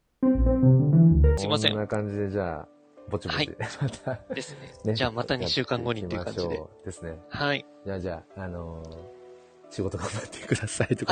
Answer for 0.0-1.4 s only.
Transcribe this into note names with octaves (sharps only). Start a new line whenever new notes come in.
C4
A#1
C4
C3
D3
E3
D2
A#4